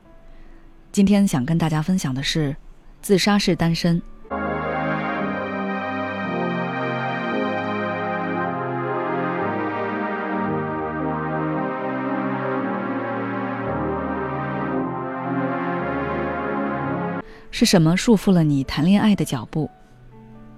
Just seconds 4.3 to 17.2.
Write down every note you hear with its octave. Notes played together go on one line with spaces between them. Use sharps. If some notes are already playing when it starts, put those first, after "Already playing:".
Already playing: D#2 D#3 G#3 C4 C#5 F5
D#5 G5
G2 G3 C4
D#5 G5
C3 F3 A#3
D#5 G5
G#2 F3 G#3 C4
C3 F3 C4 F4 G#4
D#4 G4
G#2 G3 A#3
D#2 D#3 A#3
C4 D#4
C3 G3 C4
C#4
A#2 G3 C4 C#4
D#2 C#3 G3 C4 D#4 G4
C3 F3 C4
C#4 F4
D#2 C#3 G#3 C4
C#4
G#2 F3 G#3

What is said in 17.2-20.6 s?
是什么束缚了你谈恋爱的脚步？